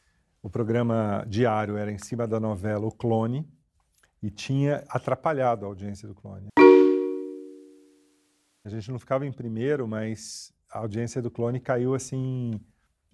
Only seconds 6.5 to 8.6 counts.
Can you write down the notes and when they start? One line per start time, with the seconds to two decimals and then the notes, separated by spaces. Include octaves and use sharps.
6.57 D4 F#4 A#4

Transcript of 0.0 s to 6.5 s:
O programa diário era em cima da novela O Clone. e tinha atrapalhado a audiência do clone.